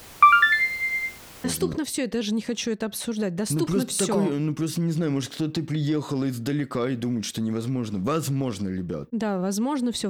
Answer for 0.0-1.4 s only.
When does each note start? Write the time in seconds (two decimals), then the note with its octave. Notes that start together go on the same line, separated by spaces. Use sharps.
0.22 D6
0.32 F6
0.42 A6
0.52 C7